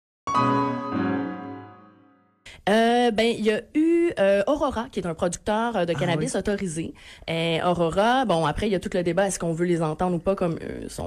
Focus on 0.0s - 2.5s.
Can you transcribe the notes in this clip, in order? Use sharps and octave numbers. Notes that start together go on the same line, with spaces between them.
C#6
B2 G#3 C#4 B5 D#6
G#2 F#3 C#4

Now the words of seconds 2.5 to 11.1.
Euh, ben, il y a eu euh, Aurora, qui est un producteur euh, de Ah cannabis autorisé. Et Aurora, bon, après, il y a tout le débat, est-ce qu'on veut les entendre ou pas, comme euh,